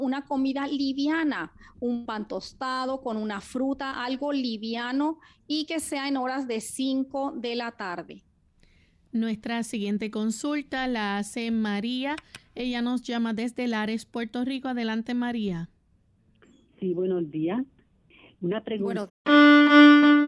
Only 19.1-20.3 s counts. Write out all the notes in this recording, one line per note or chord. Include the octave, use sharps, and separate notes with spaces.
D4
D4